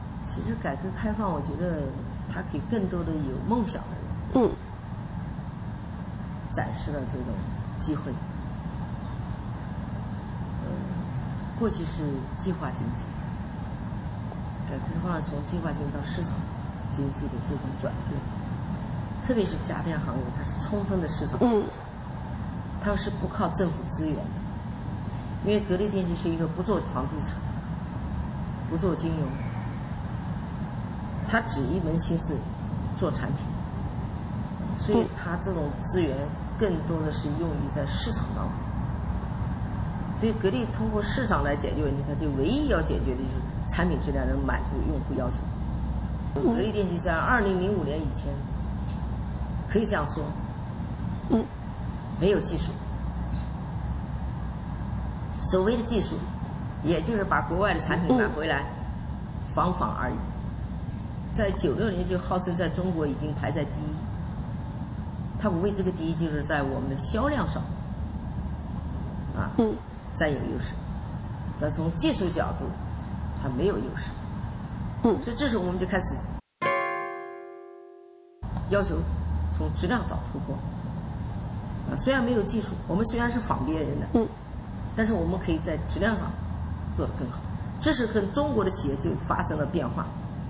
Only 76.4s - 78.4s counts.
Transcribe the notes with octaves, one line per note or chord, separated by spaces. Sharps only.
F4 G4 C#5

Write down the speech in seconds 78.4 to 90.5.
要求从质量找突破。啊，虽然没有技术，我们虽然是仿别人的，嗯，但是我们可以在质量上做得更好。这是跟中国的企业就发生了变化。